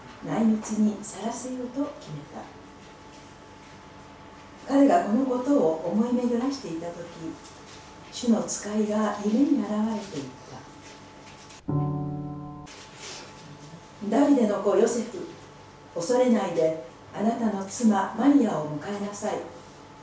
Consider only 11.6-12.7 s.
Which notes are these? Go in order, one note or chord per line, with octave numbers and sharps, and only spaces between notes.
F#2 D3 F#3